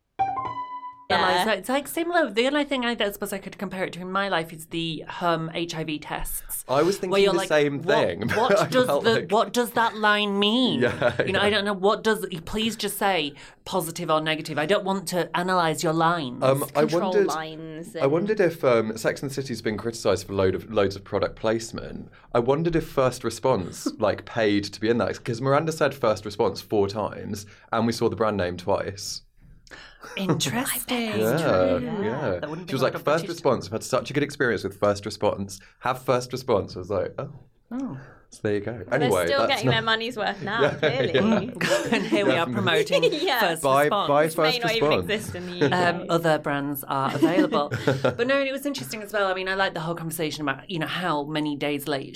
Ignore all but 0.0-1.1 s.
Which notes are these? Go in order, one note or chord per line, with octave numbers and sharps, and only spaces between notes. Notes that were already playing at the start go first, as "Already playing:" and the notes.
G5
F#5
C6
B5